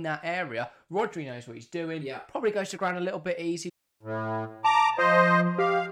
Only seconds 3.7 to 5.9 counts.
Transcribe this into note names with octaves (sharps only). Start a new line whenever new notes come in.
A2
A5 A#5 D6
F3 C5 D#5
G4 F5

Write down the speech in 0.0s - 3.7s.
that area. Rodri knows what he's doing. Yeah. Probably goes to ground a little bit easy.